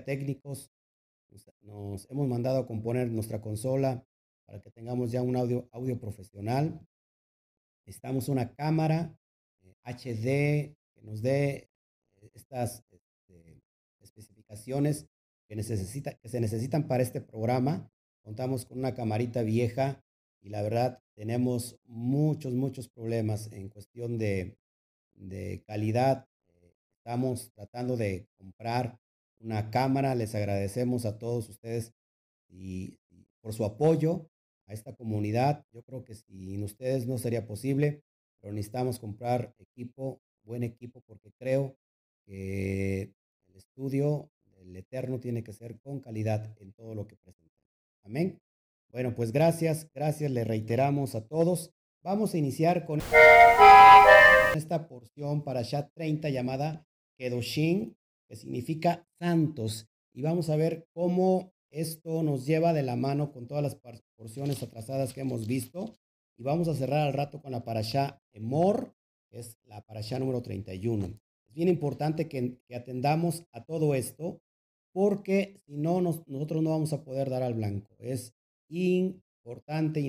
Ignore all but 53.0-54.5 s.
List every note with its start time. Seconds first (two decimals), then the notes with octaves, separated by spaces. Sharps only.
53.12 A#4 D#5 F5 F#5
53.57 G#4 G5 B5 E6
54.03 C5 D5 D#5